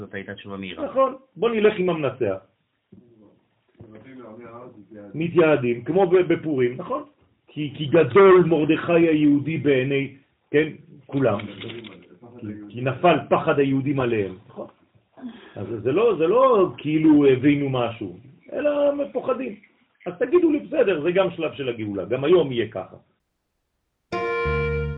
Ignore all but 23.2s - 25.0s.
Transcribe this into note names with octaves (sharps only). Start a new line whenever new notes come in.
F4 A#4
D2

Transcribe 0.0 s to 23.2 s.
זאת הייתה תשובה מיראה. נכון, בוא נלך עם המנצח. מתייעדים, כמו בפורים, נכון? כי, כי גדול מרדכי היהודי בעיני, כן, כולם. כי, כי נפל פחד היהודים עליהם, נכון? אז זה לא, זה לא כאילו הבינו משהו, אלא מפוחדים. אז תגידו לי, בסדר, זה גם שלב של הגאולה, גם היום יהיה ככה.